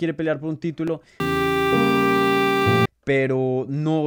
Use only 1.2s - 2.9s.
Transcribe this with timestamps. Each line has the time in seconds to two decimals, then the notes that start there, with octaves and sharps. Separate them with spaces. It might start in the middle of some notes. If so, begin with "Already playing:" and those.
Already playing: E2 C#3 E3 G4
1.72 C#3 G3 A#3
2.66 A#2 F3 A3